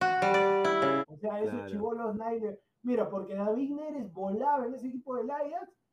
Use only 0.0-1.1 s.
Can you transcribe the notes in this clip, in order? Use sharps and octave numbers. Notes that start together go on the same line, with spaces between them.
F#4
G3
D5
E4
C#3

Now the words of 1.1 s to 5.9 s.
O sea, esos chivolos Snyder. Mira, porque David Neres volaba en ese equipo del Ajax